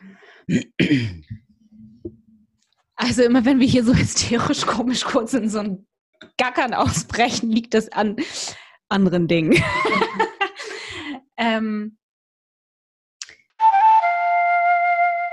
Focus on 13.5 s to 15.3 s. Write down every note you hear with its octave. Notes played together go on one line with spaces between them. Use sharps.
A5
G5
A5
F5